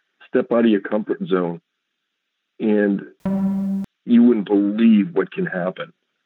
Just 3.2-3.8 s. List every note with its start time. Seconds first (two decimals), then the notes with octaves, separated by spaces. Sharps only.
3.25 G3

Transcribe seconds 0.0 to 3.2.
step out of your comfort zone, and